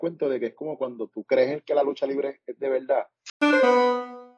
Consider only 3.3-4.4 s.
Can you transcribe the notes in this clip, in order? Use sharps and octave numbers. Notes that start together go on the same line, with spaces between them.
D4
C5
B3